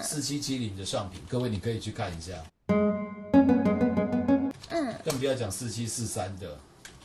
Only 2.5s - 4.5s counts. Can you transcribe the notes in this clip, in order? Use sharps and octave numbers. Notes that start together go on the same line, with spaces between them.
G#3
C#4
B3
G#3
B3
G#3
B3
C#4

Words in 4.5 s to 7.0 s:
嗯，更不要讲四七四三的